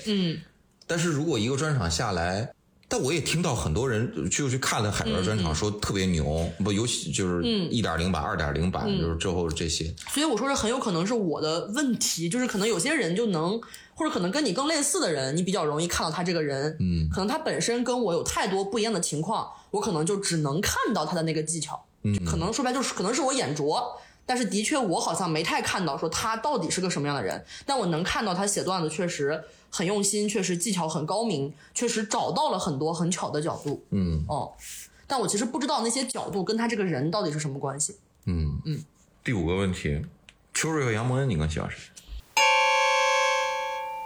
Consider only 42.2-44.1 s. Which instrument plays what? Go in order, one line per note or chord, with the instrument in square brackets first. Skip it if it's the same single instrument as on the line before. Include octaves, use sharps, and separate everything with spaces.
[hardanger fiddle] C5 C#5 [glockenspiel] A5 D7 F7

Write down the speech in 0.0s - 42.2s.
嗯，但是如果一个专场下来，但我也听到很多人就去看了海源专场，说特别牛，不，尤其就是一点零版、二点零版，就是之后这些。所以我说这很有可能是我的问题，就是可能有些人就能，或者可能跟你更类似的人，你比较容易看到他这个人，嗯，可能他本身跟我有太多不一样的情况，我可能就只能看到他的那个技巧，嗯，可能说白就是可能是我眼拙，但是的确我好像没太看到说他到底是个什么样的人，但我能看到他写段子确实很用心，确实技巧很高明，确实找到了很多很巧的角度，嗯哦，但我其实不知道那些角度跟他这个人到底是什么关系。嗯嗯。第五个问题，秋瑞和杨蒙恩，你更喜欢谁？